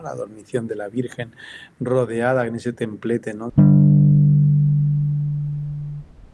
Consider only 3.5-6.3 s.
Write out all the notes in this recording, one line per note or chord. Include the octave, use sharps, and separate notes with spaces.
D3 G3 D4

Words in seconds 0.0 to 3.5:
La dormición de la Virgen, rodeada en ese templete, ¿no?